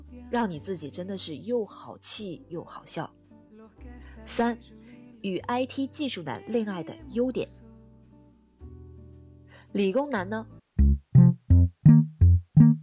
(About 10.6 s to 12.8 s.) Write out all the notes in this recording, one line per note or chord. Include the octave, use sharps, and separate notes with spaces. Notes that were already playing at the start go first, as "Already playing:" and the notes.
C#2
C3 F3
F2
D#3 A#3
F2
D#3 A#3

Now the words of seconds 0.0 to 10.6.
让你自己真的是又好气又好笑。三。与 IT 技术男恋爱的优点，理工男呢，